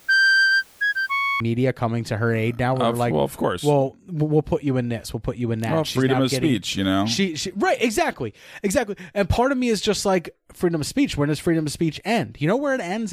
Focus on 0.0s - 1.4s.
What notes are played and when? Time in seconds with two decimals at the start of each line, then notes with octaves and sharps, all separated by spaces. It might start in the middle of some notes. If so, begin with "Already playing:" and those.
0.09 G6
0.81 G#6
0.95 G6
1.09 C#6